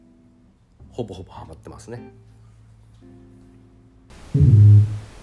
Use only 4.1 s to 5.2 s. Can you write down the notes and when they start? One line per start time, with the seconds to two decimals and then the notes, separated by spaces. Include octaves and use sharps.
4.34 C#3
4.40 E2
4.45 A#2
4.50 G#2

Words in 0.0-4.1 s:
ほぼほぼハマってますね。